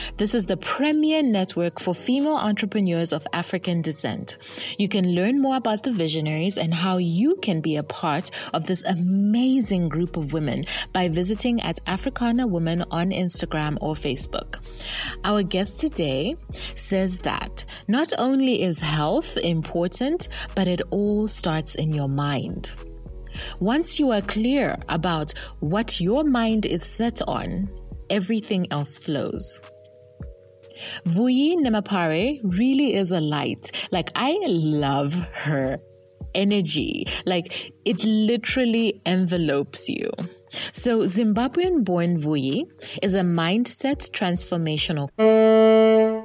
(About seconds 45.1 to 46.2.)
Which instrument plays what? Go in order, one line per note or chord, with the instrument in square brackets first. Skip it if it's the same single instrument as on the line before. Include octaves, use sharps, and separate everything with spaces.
[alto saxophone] A3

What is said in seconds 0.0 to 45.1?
This is the premier network for female entrepreneurs of African descent. You can learn more about the visionaries and how you can be a part of this amazing group of women by visiting at Africana Women on Instagram or Facebook. Our guest today says that not only is health important, but it all starts in your mind. Once you are clear about what your mind is set on, everything else flows. Vuyi Nemapare really is a light. Like, I love her energy. Like, it literally envelopes you. So, Zimbabwean born Vuyi is a mindset transformational